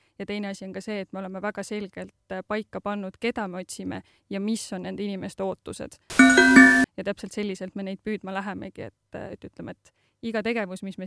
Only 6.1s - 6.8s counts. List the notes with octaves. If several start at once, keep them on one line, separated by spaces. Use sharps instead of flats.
C4 F#6
F#6
F#4 G6
C4 A6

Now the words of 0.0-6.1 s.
ja teine asi on ka see, et me oleme väga selgelt paika pannud, keda me otsime ja mis on nende inimeste ootused.